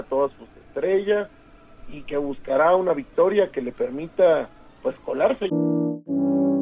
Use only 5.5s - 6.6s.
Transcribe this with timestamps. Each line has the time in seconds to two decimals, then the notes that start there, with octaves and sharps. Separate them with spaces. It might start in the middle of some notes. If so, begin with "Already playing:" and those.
Already playing: E3 A#3 D4
6.08 G2 E3 G3 C#4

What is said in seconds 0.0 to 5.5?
todas sus estrellas y que buscará una victoria que le permita pues colarse